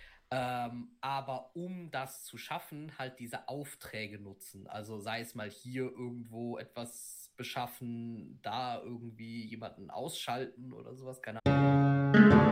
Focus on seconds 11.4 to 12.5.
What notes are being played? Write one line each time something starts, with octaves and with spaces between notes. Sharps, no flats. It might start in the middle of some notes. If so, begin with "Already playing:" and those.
C#3
G#3 A3
D2 B2 D3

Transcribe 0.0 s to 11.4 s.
Ähm, aber um das zu schaffen, halt diese Aufträge nutzen. Also sei es mal hier irgendwo etwas beschaffen, da irgendwie jemanden ausschalten oder sowas, keine